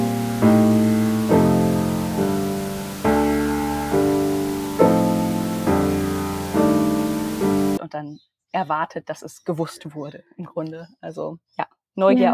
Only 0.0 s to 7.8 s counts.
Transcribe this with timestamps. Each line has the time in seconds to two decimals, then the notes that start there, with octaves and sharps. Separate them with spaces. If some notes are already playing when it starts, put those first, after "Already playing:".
Already playing: A#2 G3 C4
0.42 A2 A3 D#4 G4
1.29 F2 C3 F3 A3 D#4
2.18 G2 D3 G3
3.04 D2 D3 A3
3.92 G2 D3 G3
4.79 A2 F3 C4 D#4 A4
5.67 F2 D3 G3
6.54 G2 D#3 A3 D4
7.41 G2 D3 G3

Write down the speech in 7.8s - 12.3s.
und dann erwartet, dass es gewusst wurde im Grunde. Also ja, Neugier, ja.